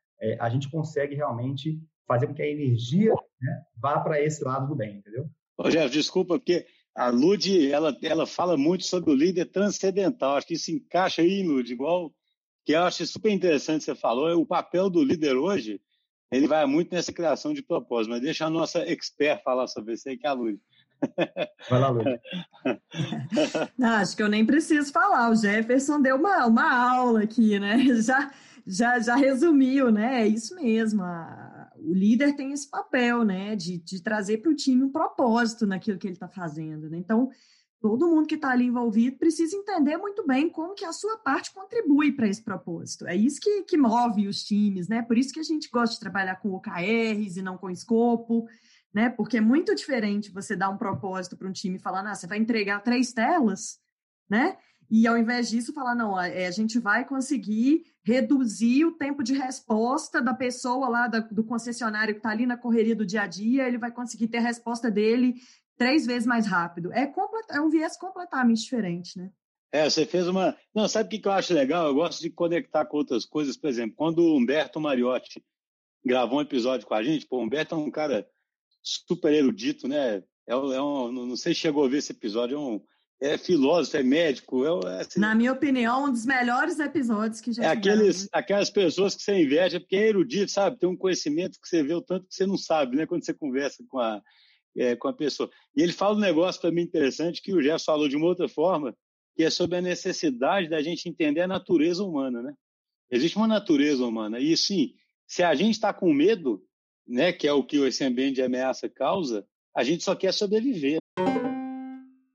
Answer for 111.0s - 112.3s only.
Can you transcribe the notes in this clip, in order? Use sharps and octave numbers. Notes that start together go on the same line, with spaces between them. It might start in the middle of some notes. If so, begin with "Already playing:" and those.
F#3
C4
B3
C4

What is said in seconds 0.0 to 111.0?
é, a gente consegue realmente fazer com que a energia né, vá para esse lado do bem, entendeu? Jeff, desculpa, porque a Lud, ela, ela fala muito sobre o líder transcendental. Acho que isso encaixa aí, Lud, igual que eu acho super interessante você falou. O papel do líder hoje, ele vai muito nessa criação de propósito. Mas deixa a nossa expert falar sobre isso aí, que é a Lud. Vai lá. Não, acho que eu nem preciso falar. O Jefferson deu uma, uma aula aqui, né? Já, já, já resumiu, né? É isso mesmo. A, o líder tem esse papel, né? De, de trazer para o time um propósito naquilo que ele está fazendo. Né? Então, todo mundo que está ali envolvido precisa entender muito bem como que a sua parte contribui para esse propósito. É isso que, que move os times, né? Por isso que a gente gosta de trabalhar com OKRs e não com escopo, né? Porque é muito diferente você dar um propósito para um time e falar, ah, você vai entregar três telas, né? E ao invés disso, falar, não, é, a gente vai conseguir reduzir o tempo de resposta da pessoa lá, da, do concessionário que está ali na correria do dia a dia, ele vai conseguir ter a resposta dele três vezes mais rápido. É, é um viés completamente diferente, né? É, você fez uma. Não, sabe o que eu acho legal? Eu gosto de conectar com outras coisas. Por exemplo, quando o Humberto Mariotti gravou um episódio com a gente, pô, o Humberto é um cara super erudito, né? É, é um, não sei se chegou a ver esse episódio, é um é filósofo, é médico. É, assim, Na minha opinião, um dos melhores episódios que já É aqueles, né? aquelas pessoas que você inveja porque é erudito, sabe? Tem um conhecimento que você vê o tanto que você não sabe, né? Quando você conversa com a, é, com a pessoa. E ele fala um negócio para mim interessante que o Gerson falou de uma outra forma, que é sobre a necessidade da gente entender a natureza humana, né? Existe uma natureza humana. E sim, se a gente está com medo, né, que é o que esse ambiente de ameaça causa, a gente só quer sobreviver,